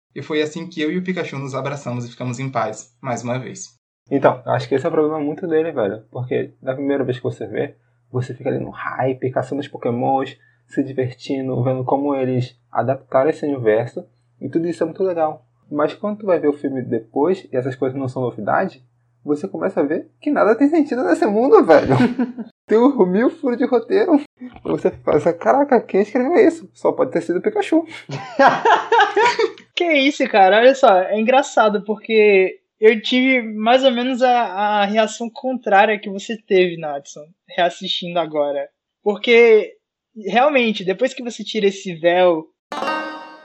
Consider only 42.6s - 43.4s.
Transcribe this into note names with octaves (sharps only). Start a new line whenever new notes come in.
D4
C4
C#4
D#4